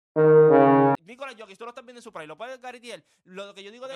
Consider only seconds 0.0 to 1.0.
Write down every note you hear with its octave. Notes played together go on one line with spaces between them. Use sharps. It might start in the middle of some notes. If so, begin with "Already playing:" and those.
D#3
C#3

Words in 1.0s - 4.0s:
Nicolás Jokic, tú lo estás viendo en su prime, ¿lo puedes garetear? Lo que yo digo Lo de...